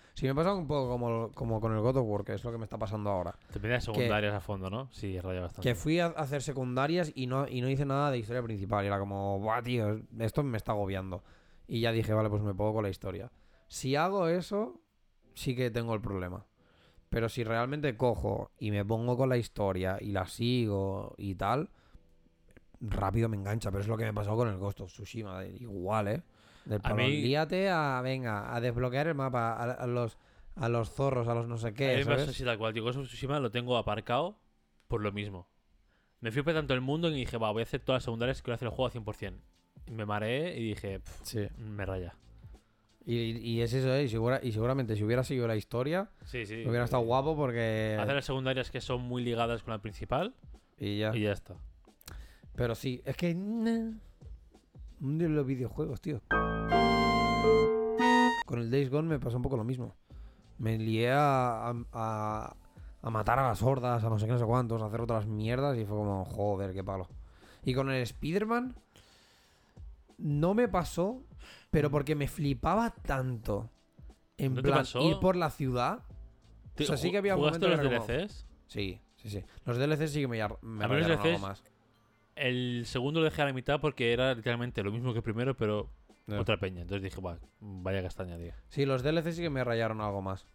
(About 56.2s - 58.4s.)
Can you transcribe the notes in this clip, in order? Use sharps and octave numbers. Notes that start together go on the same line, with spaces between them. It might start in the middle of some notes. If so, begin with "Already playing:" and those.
A1 C#6 D#6 G6
A#3 G4 F5 C6
A4
B3 A#5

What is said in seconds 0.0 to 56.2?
Si me pasa un poco como, como con el God of War, que es lo que me está pasando ahora. Te metes secundarias a fondo, ¿no? Sí, raya bastante. Que fui a hacer secundarias y no, y no hice nada de historia principal. Y era como, buah, tío, esto me está agobiando. Y ya dije, vale, pues me pongo con la historia. Si hago eso, sí que tengo el problema. Pero si realmente cojo y me pongo con la historia y la sigo y tal, rápido me engancha. Pero es lo que me pasó con el Ghost of Tsushima. igual, ¿eh? Del palo, mí- líate a, venga, a desbloquear el mapa, a, a los, a los zorros, a los no sé A mí qué, me pasa ¿sabes? así tal cual. Tío, Ghost of Tsushima lo tengo aparcado por lo mismo. Me fui tanto el mundo y dije, va, voy a hacer todas las secundarias que voy a hacer el juego a 100%. Y me mareé y dije, "Pff, Sí. me raya. Y, y es eso, ¿eh? Y, segura- y seguramente si hubiera seguido la historia, Sí, sí. hubiera estado guapo porque... Hacer las secundarias que son muy ligadas con la principal Y ya. y ya está. Pero sí, es que... nah. Un de los videojuegos, tío.